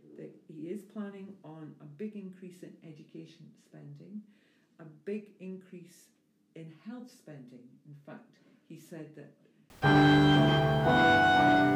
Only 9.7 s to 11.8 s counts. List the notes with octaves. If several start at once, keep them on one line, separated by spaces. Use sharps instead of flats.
D2 D3 G3 D4 G5
D2 C3 E3 A3
G2 E3 B3 E4 F#5
C3 G3 D4